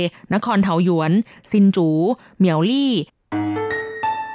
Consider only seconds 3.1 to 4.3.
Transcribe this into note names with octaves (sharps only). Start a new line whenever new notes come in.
G#2
A4
A#6
A5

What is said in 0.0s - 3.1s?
นครเทาหยวนซินจูเหมียวลี่